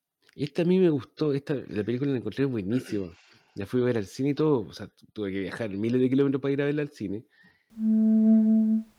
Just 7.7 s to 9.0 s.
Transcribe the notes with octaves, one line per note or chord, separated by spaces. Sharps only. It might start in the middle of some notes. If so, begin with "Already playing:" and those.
A3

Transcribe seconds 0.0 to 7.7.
Esta a mí me gustó, esta, la película la encontré buenísima. La fui a ver al cine y todo, o sea, tu- tuve que viajar miles de kilómetros para ir a verla al cine.